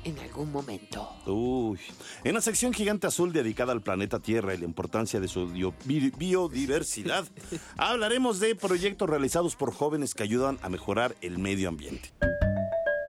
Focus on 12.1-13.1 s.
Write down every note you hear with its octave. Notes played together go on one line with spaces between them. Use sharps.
F2 D5
G2 D#5
E5
E5
D5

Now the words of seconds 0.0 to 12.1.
en algún momento. Uy. En la sección Gigante Azul dedicada al planeta Tierra y la importancia de su biodiversidad, hablaremos de proyectos realizados por jóvenes que ayudan a mejorar el medio ambiente.